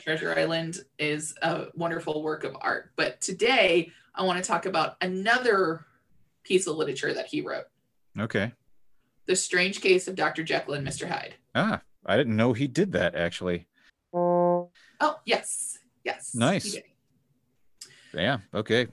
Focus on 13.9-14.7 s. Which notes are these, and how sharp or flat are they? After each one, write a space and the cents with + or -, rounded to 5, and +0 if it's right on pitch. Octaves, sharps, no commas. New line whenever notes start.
F3 +5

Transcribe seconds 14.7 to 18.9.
Oh, yes, yes, Nice. Yeah. Okay.